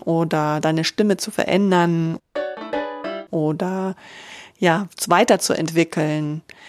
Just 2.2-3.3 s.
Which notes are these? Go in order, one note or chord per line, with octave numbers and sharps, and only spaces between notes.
F#4 C#5 D5
A3 E4
D4 G#4 B4 C#5 D5
G3 E4 F4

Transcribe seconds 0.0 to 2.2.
oder deine Stimme zu verändern